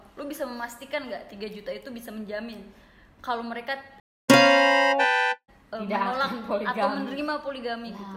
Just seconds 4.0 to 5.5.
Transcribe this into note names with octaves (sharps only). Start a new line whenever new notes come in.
C#4 C5 F5 A#5 B5
B4 G5 A5